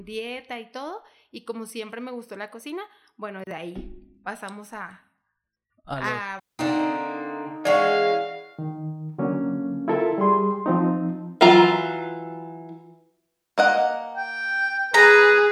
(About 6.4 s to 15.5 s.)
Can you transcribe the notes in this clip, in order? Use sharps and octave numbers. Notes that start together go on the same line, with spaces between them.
D3 A#3 C4 D#4
E3 G#3 C#4 D5 F5 F#5
D#3
D3 F#3 A#3 C#4
E4 F4 A4 A#4 E5
G3 G#4 C6
F3 C4 D#4
E3 F#3 F4 A#5
A#3 D#5 F#5
G5
G#4 B4 A#5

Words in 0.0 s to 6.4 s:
dieta y todo y como siempre me gustó la cocina, bueno, de ahí pasamos a, A